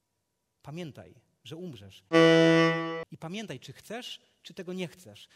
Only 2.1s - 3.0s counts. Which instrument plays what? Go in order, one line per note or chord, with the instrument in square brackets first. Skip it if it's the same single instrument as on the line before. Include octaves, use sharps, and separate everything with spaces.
[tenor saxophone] E3